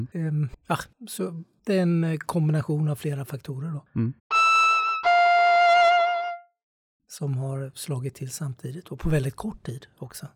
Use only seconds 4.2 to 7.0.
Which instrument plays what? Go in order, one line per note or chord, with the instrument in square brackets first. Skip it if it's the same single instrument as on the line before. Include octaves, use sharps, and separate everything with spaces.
[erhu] E6
F5